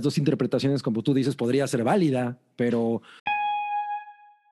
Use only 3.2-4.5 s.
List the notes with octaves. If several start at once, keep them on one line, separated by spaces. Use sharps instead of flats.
G#5